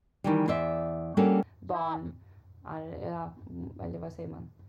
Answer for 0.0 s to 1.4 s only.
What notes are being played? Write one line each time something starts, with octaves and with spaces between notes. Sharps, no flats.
D#3 E3 G3
E2 C5 D5 E5
G3 A#3 C#4 D4 F#4 A4